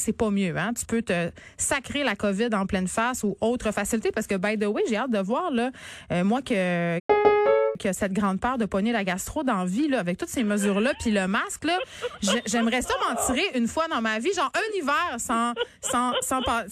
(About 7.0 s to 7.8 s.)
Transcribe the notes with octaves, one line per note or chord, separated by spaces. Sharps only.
G#4
G#4
A4 C#5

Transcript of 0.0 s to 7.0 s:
c'est pas mieux. Hein? Tu peux te sacrer la COVID en pleine face ou autre facilité parce que by the way j'ai hâte de voir là euh, moi que